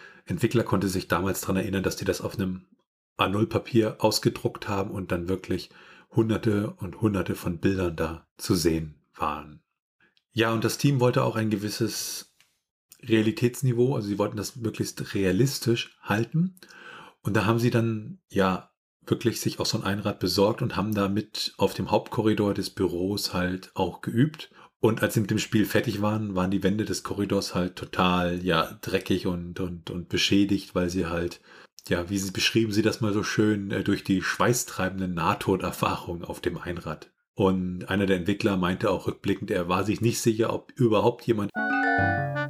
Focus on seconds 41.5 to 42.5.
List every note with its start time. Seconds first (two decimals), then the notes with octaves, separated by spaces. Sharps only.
41.56 A3 C#4 F#5
41.70 C#4 G5 D#6 E6
41.83 A#4 F5 A6
41.98 G2 E3 D5
42.18 C#3
42.35 D4